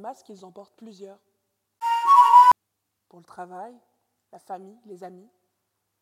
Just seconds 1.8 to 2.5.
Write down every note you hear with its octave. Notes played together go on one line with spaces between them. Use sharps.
A#5
C#6
B5
A#5
B5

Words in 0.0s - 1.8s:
masques, ils en portent plusieurs.